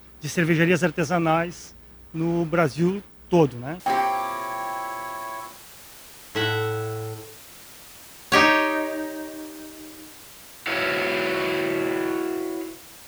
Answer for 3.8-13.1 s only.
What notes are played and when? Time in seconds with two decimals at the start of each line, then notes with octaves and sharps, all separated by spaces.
3.86 A#2 C4 E4 G4 C#5 G5
6.35 A2 E5 F#5
8.32 D#4 G4 C#5
10.67 E4 F#4 B4 C#5 F5